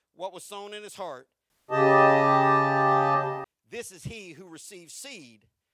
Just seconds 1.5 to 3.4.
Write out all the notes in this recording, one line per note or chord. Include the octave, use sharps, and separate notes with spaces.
C#3 G4 D#5 A5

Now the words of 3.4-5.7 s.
This is he who receives seed